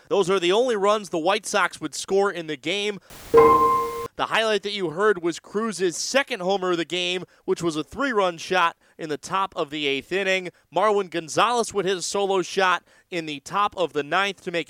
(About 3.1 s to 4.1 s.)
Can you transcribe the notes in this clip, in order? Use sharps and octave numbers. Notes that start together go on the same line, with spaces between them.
A#4 C6